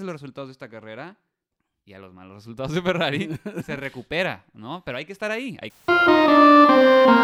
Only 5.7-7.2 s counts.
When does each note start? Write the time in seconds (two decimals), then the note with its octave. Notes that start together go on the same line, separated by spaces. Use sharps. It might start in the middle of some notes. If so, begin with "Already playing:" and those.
5.88 F4
6.08 D#4
6.28 D4
6.69 C4
7.08 A#3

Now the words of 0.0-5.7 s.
los resultados de esta carrera y a los malos resultados de Ferrari, se recupera, ¿no? Pero hay que estar ahí, hay